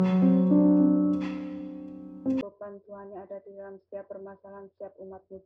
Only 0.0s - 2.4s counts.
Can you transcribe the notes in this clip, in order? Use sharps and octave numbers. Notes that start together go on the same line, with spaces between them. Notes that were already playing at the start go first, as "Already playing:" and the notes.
Already playing: F#3
C4
D4
C4
C4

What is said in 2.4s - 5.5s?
beban Tuhan yang ada di dalam setiap permasalahan setiap umatmu